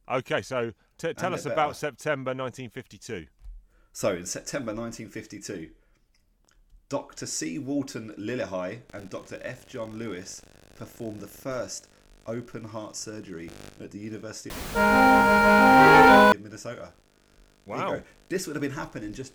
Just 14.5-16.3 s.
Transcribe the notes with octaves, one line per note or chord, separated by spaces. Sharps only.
G#3 A#4
C4
G#3
G#3
G#3
C4
D#3 G4
G#4
C4 A4
A#4
G#3 B4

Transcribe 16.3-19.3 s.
of Minnesota. Wow. This would have been happening just